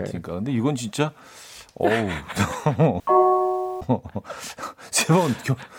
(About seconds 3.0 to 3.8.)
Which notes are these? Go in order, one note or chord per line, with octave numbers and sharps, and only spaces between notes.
F#4 D#5 F#5 A#5 C#6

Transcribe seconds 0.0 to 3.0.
같으니까. 근데 이건 진짜 어우